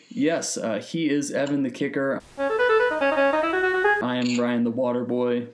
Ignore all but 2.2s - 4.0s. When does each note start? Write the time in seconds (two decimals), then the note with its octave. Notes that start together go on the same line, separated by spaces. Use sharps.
2.39 C#4
2.49 A4
2.59 B4
2.69 A4
2.80 B4
2.91 D#4
3.01 C#4
3.12 D#4
3.16 C#4
3.33 D#4
3.43 E4
3.53 F#4
3.63 F#4
3.74 F#4
3.85 G#4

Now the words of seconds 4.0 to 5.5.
I am Ryan the Waterboy.